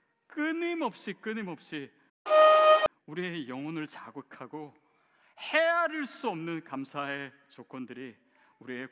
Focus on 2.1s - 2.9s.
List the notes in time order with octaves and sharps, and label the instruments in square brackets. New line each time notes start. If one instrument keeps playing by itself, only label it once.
[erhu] D#5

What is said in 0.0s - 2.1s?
끊임없이 끊임없이